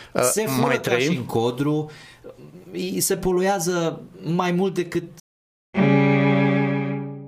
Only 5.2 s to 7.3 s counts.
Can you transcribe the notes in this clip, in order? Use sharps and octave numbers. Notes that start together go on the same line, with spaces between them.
C#3 G3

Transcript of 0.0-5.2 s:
se Uh, mai fură ca trăim? și în codru, îi se poluează mai mult decât